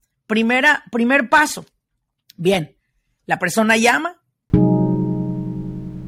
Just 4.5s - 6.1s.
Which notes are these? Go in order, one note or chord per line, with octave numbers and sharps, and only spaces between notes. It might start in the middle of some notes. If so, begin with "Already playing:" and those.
C3 F3 F#3 G#3 D#4 G#4